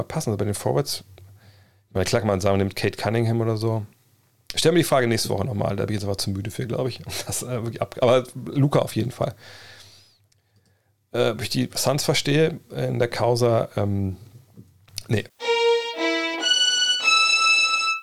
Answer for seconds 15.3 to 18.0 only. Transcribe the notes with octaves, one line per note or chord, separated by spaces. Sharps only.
A#4
E4
F#6
E6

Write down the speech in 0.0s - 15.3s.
passen. Also bei den Forwards, ich meine, klar kann man sagen, man nimmt Kate Cunningham oder so. Stell mir die Frage nächste Woche nochmal, da bin ich jetzt aber zu müde für, glaube ich. Das, äh, aber Luca auf jeden Fall. Äh, ich die Suns verstehe in der Causa, ähm, Nee,